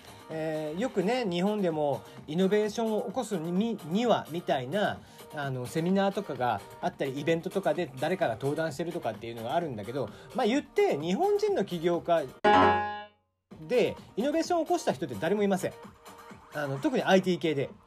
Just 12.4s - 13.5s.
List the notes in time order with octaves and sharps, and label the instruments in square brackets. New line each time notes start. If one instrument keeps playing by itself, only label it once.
[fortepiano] G#3
F#2
G#3